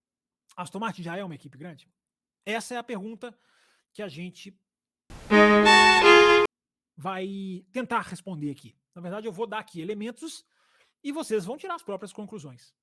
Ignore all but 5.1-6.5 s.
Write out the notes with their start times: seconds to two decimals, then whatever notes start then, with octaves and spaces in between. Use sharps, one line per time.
5.31 G#3 D#4
5.64 F#4 A5
6.04 F4 G#4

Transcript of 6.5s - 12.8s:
vai tentar responder aqui. Na verdade, eu vou dar aqui elementos e vocês vão tirar as próprias conclusões.